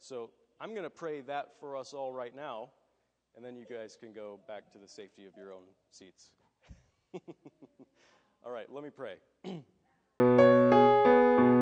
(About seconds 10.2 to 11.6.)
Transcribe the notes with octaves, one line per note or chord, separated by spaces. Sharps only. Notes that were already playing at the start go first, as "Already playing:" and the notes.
Already playing: B2 B3
C#5
G#4
B3
B2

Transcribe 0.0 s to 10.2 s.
So I'm going to pray that for us all right now, and then you guys can go back to the safety of your own seats. all right, let me pray.